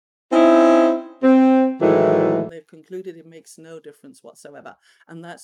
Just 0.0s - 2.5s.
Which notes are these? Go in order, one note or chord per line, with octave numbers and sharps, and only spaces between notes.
C4 C#4 D#4 E4
C4
A2 D#3 E3 F#3 G#3 A3